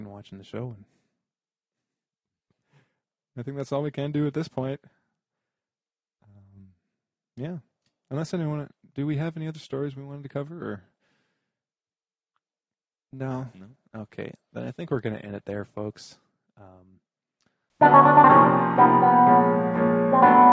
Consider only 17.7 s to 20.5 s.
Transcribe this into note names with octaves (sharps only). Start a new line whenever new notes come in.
D3 F#3 B3 D4
C#4
D4
D4
C4
C3 F3 A#3 C#4 D#4
C3 F3 A#3 B3 D#4
B3
A#2 F3 G#3 C#4
A#2 F3 G#3 C#4
C4
F#3 A3 B3 D4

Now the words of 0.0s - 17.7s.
and watching the show, and I think that's all we can do at this point. Yeah, unless anyone, do we have any other stories we wanted to cover, or no? No. Okay, then I think we're going to end it there, folks. Um,